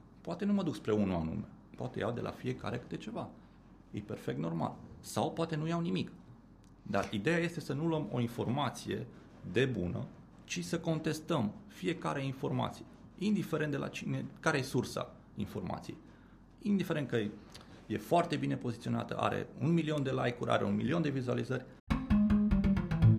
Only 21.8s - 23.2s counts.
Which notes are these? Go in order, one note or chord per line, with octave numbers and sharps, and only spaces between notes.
C4
G#3
G#3
G3
G3
F3
E3
A2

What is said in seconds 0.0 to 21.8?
Poate nu mă duc spre unul anume. Poate iau de la fiecare câte ceva. E perfect normal. Sau poate nu iau nimic. Dar ideea este să nu luăm o informație de bună, ci să contestăm fiecare informație, indiferent de la cine, care e sursa informației. Indiferent că e, e foarte bine poziționată, are un milion de like-uri, are un milion de vizualizări,